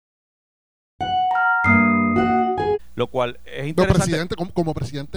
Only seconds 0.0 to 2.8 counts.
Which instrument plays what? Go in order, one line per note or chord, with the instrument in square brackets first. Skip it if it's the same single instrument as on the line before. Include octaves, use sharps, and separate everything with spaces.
[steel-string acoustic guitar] F#5
[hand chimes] A#5 F6
[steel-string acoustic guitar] G2 [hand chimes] A#3 D#6 C7
[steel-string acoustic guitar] F#4 F#5
G#4 G#5